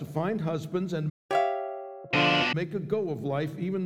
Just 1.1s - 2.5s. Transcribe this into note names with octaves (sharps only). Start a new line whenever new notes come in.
G4 C#5 E5 F5
B2 D3 F3 D4 F4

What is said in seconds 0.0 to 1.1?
to find husbands and